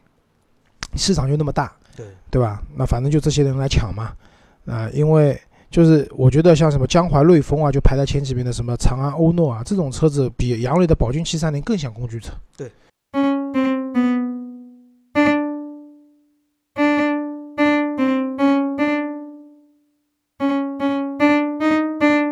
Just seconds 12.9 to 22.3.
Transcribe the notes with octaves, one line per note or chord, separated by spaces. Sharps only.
C#4
C4
B3
D4
D4
D4
C4
C#4
D4
C#4
C#4
D4
D#4
D4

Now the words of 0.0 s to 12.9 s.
市场就那么大，对，对吧？那反正就这些人来抢嘛，啊、因为就是我觉得像什么江淮瑞风啊，就排在前几名的什么长安欧诺啊，这种车子比杨磊的宝骏七三零更像工具车，对，